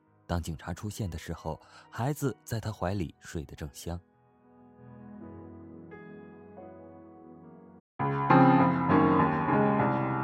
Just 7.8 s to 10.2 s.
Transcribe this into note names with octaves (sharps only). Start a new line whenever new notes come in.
C#2
C#3 F3 C4
F#1
F#2 D#3 A#3 C#4
D#2
C#3 G#3
C2